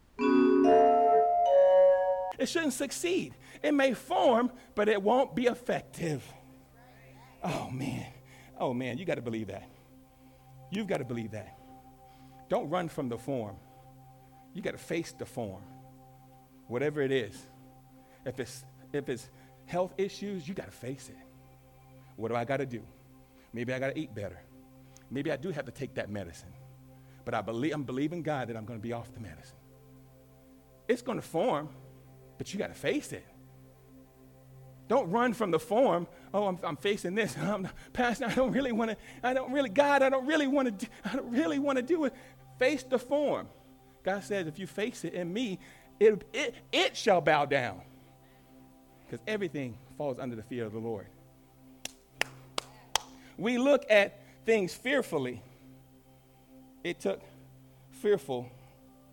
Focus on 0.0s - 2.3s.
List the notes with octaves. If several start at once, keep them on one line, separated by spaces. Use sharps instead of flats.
B3 C#4 F#4 G#4
A4 D#5 F5
C#5 F#5 A#5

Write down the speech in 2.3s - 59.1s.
It shouldn't succeed. It may form, but it won't be effective. Oh, man. Oh, man, you got to believe that. You've got to believe that. Don't run from the form. You got to face the form, whatever it is. If it's, if it's health issues, you got to face it. What do I got to do? Maybe I got to eat better. Maybe I do have to take that medicine but I believe, I'm believing God that I'm going to be off the medicine. It's going to form, but you got to face it. Don't run from the form. Oh, I'm, I'm facing this. I'm, Pastor, I don't really want to, I don't really, God, I don't really want to, I don't really want to do it. Face the form. God says, if you face it in me, it, it, it shall bow down. Because everything falls under the fear of the Lord. We look at things fearfully it took fearful